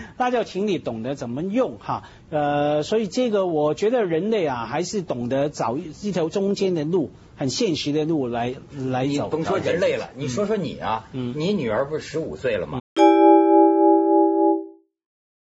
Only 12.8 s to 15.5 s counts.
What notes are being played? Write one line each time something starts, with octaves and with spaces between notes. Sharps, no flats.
E4 G4 D5 G#5